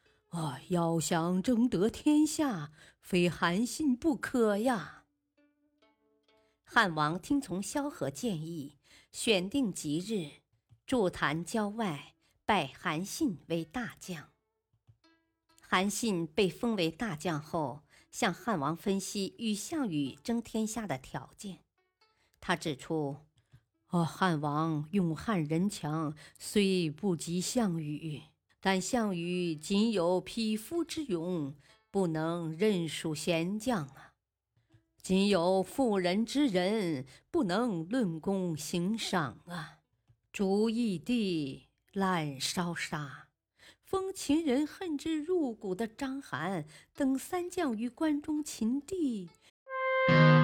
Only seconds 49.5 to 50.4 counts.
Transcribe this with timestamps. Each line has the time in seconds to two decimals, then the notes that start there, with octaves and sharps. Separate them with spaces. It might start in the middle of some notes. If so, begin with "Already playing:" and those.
49.69 C5
50.09 B2 D#3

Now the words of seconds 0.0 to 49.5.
：“啊，要想争得天下，非韩信不可呀！”汉王听从萧何建议，选定吉日，筑坛郊外，拜韩信为大将。韩信被封为大将后，向汉王分析与项羽争天下的条件。他指出。哦，汉王用汉人强，虽不及项羽，但项羽仅有匹夫之勇，不能任属贤将啊；仅有妇人之仁，不能论功行赏啊。逐义帝滥烧杀，封秦人恨之入骨的章邯等三将于关中擒地，